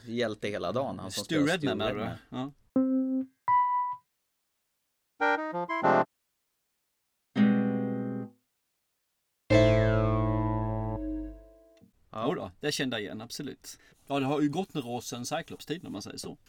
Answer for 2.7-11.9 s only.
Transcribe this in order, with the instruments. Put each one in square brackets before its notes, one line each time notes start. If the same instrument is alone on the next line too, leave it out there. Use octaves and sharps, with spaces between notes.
[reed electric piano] C4
B5
[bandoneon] D4 A#4 G5
D#4
F3
E4 C6
C3 F3 G#3 A3 C4 D4
[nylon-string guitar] B2 G3 G#3 B3 C4
[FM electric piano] G1 D#4 C#5 [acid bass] A2 [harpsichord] E4 A4 C5